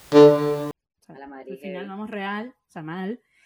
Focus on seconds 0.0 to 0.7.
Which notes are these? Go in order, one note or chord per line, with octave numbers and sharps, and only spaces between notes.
D3